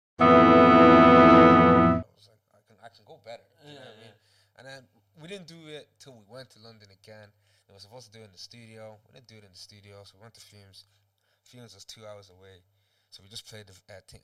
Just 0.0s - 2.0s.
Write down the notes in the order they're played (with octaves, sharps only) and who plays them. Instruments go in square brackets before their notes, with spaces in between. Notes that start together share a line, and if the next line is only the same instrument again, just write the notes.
[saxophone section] F2 A2 E3 B3 E5